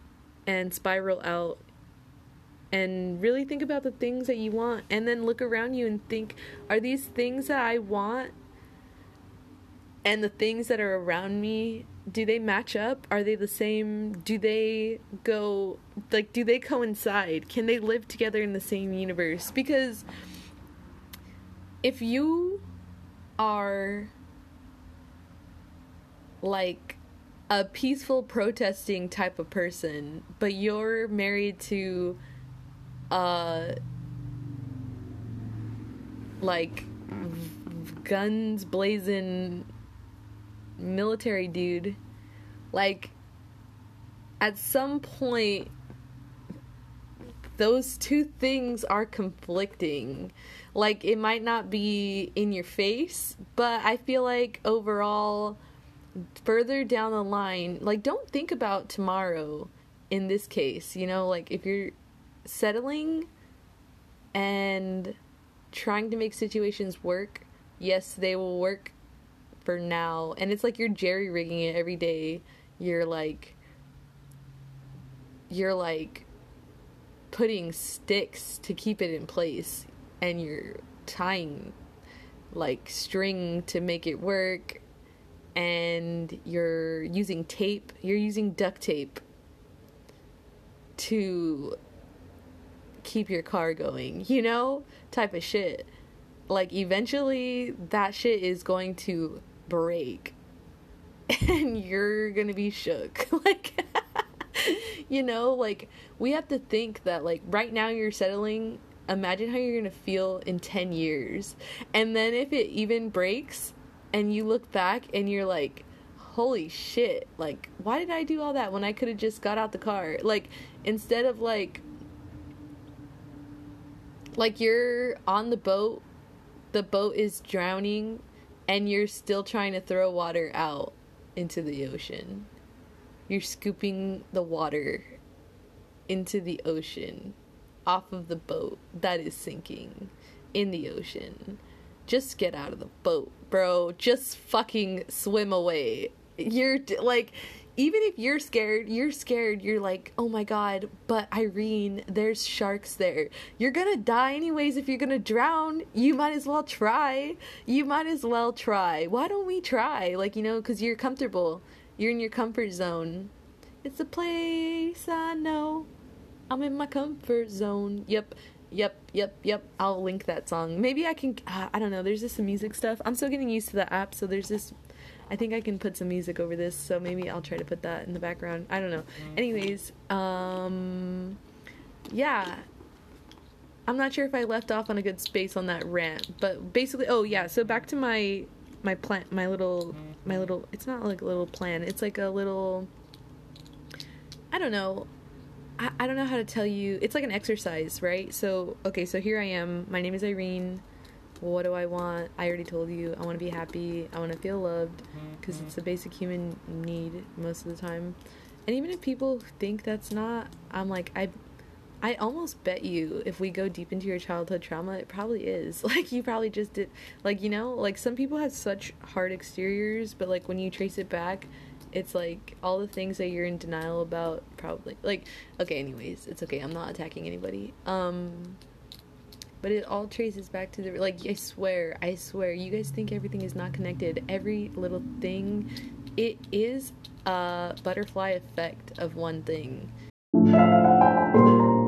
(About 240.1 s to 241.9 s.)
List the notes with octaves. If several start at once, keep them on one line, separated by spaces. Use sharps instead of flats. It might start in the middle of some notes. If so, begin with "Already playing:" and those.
A2 F3 A3
E5
F5
F5
F#5
G5
G5
A#2 G3 A#3 C6
A#5